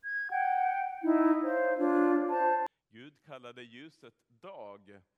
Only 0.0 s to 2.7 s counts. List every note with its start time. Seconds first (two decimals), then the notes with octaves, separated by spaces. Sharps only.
0.04 G#6
0.30 F#5 G5
1.03 D#4 E4
1.44 C5 C#5 F5
1.78 D4 F4 C#5
2.30 C5 A5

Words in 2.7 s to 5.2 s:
Gud kallade ljuset dag